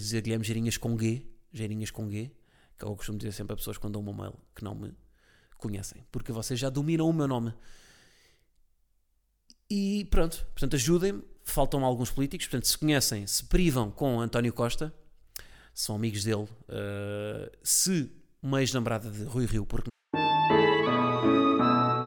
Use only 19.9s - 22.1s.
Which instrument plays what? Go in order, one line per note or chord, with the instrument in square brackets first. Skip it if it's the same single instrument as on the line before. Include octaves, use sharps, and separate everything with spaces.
[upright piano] D#3 [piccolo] A5
[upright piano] A3 E4 G#4 [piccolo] B5
[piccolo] C#6
[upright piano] B2 [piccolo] D#6
[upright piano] A3 C#4 E4
[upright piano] B2 [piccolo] E6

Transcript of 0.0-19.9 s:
dizer Guilherme Geirinhas com G, Geirinhas com G, que eu costumo dizer sempre a pessoas quando dão um mail que não me conhecem, porque vocês já dominam o meu nome. E pronto, portanto, ajudem-me. Faltam alguns políticos, portanto, se conhecem, se privam com António Costa, são amigos dele, uh, se uma ex-namorada de Rui Rio, porque